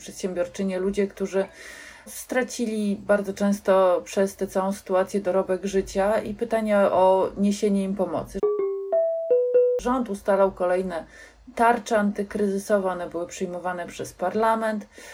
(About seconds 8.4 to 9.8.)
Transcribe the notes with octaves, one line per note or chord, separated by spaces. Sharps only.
G#4
G4
E5
B4
B4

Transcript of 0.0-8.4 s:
przedsiębiorczynie, ludzie, którzy stracili bardzo często przez tę całą sytuację dorobek życia i pytania o niesienie im pomocy.